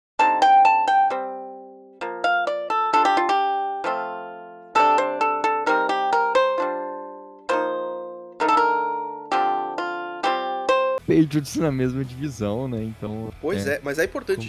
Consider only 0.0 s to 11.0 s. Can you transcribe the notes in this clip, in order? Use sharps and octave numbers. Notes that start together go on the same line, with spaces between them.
D3 G3 C4 D#4 A5
G5
A5
G5
G3 C4
F3 A#3
F5
D5
A4
G3 D4 F4 A4
G4
F4
G4
F3 A3 C4 F4
C3 G3 D4 A4
C5
A4
A4
G3 C4 D#4 A#4
G4
A#4
C5
G3 D4 F4
F3 A#3 D#4 C5
D3 A3 D#4 A#4
A4
A#4
D3 F3 C4 G4
F4
G3 C4 F4 G4
C5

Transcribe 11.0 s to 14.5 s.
Patriots na mesma divisão, né? Então. Pois é, é mas é importante